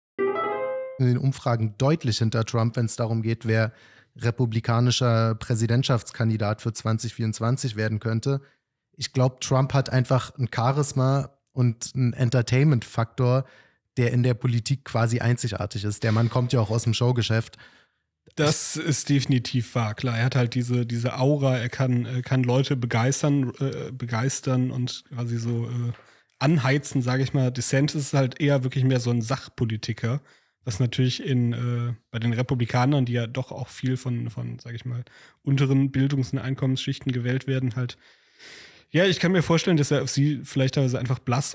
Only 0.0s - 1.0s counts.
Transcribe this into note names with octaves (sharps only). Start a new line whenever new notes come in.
G4
G#4
E5
G#4
C5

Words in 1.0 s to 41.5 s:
in den Umfragen deutlich hinter Trump, wenn es darum geht, wer republikanischer Präsidentschaftskandidat für 2024 werden könnte. Ich glaube, Trump hat einfach ein Charisma und einen Entertainment-Faktor, der in der Politik quasi einzigartig ist. Der Mann kommt ja auch aus dem Showgeschäft. Das ist definitiv wahr, klar. Er hat halt diese, diese Aura, er kann, kann Leute begeistern, äh, begeistern und quasi so äh, anheizen, sage ich mal. DeSantis ist halt eher wirklich mehr so ein Sachpolitiker, was natürlich in äh, bei den Republikanern, die ja doch auch viel von, von sage ich mal, unteren Bildungs- und Einkommensschichten gewählt werden, halt ja, ich kann mir vorstellen, dass er auf sie vielleicht teilweise einfach blass